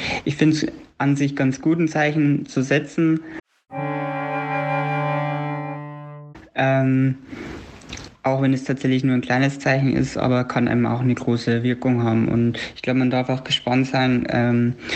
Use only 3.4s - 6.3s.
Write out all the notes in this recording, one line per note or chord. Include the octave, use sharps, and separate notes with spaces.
D3 C#4 C#5 G5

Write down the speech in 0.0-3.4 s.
ich finde es an sich ganz gut, ein Zeichen zu setzen.